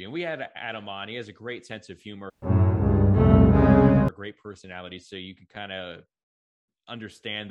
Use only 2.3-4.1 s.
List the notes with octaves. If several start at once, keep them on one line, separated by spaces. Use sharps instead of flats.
F#2 A2
C#2 G2
F1 C2 A#2 A3
C2 C#3 G#3